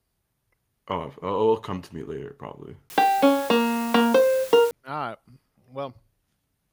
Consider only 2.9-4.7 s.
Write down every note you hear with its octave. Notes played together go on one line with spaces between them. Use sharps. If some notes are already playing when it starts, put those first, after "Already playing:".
G4
C#4
A#3
A#3
C5
A#4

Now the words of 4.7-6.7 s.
All right. Well,